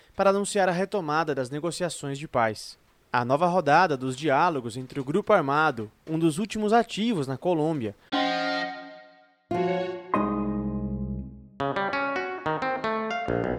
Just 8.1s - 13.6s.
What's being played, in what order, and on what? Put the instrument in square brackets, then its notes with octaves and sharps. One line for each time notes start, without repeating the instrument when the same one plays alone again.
[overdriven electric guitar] F3 [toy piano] C#4 G5 C6 [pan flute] D#5 [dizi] F#5
[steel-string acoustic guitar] F3 F4 [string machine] F#4 C#5
[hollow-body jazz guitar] C2 G#3 D#4 D#5 C6
[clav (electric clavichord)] C#3
G3
C#4
F#4
D#3
C4
A3
F5
A#1
B1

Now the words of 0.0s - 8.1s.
para anunciar a retomada das negociações de paz. A nova rodada dos diálogos entre o grupo armado, um dos últimos ativos na Colômbia,